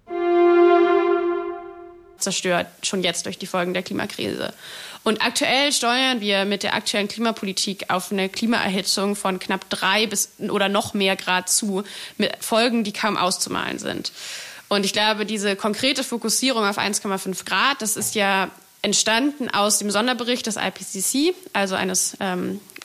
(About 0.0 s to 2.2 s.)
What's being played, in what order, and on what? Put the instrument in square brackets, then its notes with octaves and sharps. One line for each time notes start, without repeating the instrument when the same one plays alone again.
[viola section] F4 G4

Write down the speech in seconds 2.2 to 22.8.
zerstört, schon jetzt durch die Folgen der Klimakrise. Und aktuell steuern wir mit der aktuellen Klimapolitik auf eine Klimaerhitzung von knapp drei bis oder noch mehr Grad zu, mit Folgen, die kaum auszumalen sind. Und ich glaube, diese konkrete Fokussierung auf 1,5 Grad, das ist ja entstanden aus dem Sonderbericht des IPCC, also eines ähm,